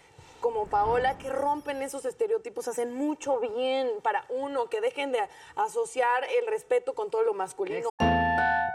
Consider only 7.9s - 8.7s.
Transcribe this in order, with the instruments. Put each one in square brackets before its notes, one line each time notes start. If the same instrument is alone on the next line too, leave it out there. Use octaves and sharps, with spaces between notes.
[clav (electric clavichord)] E2 A3 C4 [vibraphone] F5 [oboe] A5
[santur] F#5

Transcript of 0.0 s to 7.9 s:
como Paola que rompen esos estereotipos hacen mucho bien para uno, que dejen de asociar el respeto con todo lo masculino.